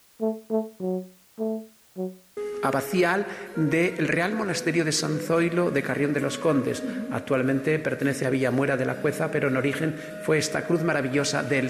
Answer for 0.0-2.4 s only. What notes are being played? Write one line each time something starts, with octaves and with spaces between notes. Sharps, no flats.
A3
A3
F#3
A3
F#3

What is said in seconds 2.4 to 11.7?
abacial del Real Monasterio de San Zoilo de Carrión de los Condes. Actualmente pertenece a Villamuera de la Cueza, pero en origen fue esta cruz maravillosa del